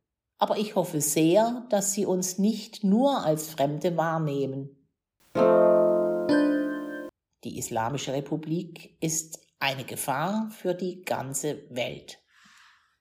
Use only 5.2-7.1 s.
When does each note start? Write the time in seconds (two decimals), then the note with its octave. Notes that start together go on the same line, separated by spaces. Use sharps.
5.35 F3 A3 C4 D#4 F4
6.29 D4 B4 C5 G6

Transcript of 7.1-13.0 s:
Die Islamische Republik ist eine Gefahr für die ganze Welt.